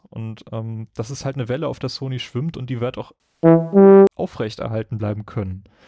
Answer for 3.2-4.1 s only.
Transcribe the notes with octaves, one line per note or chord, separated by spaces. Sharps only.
E3
G3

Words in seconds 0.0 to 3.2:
Und ähm, das ist halt eine Welle, auf der Sony schwimmt und die wird auch